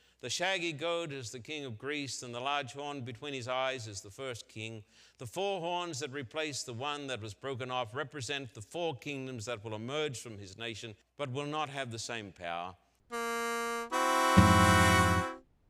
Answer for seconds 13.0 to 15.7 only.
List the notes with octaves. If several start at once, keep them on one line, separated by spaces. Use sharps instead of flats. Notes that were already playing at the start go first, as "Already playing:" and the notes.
A#3
C4 E4 F#4
F2 G#2 F#3